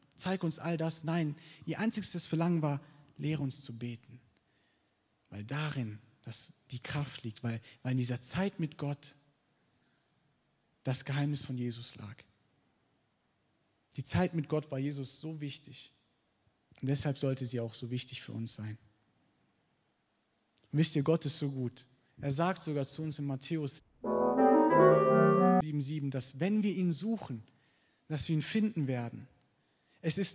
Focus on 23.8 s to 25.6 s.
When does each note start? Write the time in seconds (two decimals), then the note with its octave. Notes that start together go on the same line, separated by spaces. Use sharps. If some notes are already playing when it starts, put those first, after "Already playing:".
24.02 E2 B2 A3 B3
24.20 B3
24.36 A2 G3 B3 C4
24.53 D#4
24.69 E2 C3 D#3 A3 E4
24.80 F#4
24.91 G4
25.02 C3 D#3 F#3 A3
25.36 F#3 B3